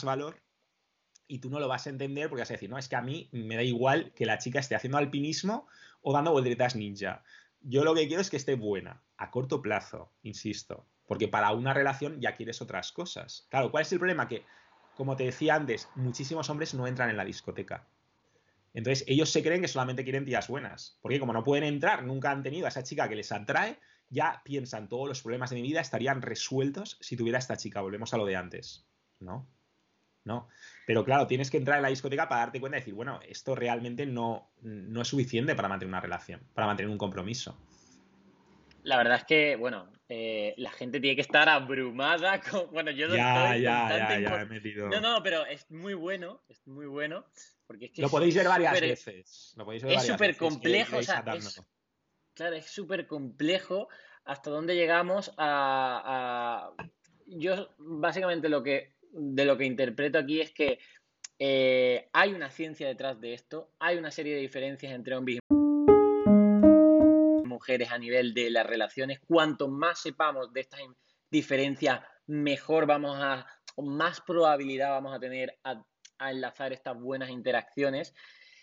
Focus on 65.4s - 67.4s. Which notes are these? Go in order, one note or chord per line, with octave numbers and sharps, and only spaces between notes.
D4
G#4
G#3
D#4
D#4